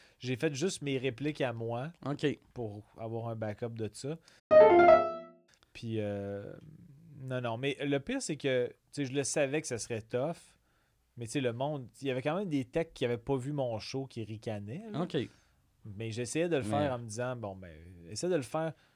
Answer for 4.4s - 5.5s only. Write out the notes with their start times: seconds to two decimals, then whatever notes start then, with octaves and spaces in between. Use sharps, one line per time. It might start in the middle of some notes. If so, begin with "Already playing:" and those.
4.51 D#5
4.60 A4
4.70 F4
4.79 F5
4.88 E5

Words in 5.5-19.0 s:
Puis, euh, non, non. Mais le pire, c'est que, je le savais que ça serait tough. Mais, tu sais, le monde, il y avait quand même des techs qui n'avaient pas vu mon show qui ricanaient. là. OK. Mais j'essayais de le faire en me disant, bon, ben, essaie de le faire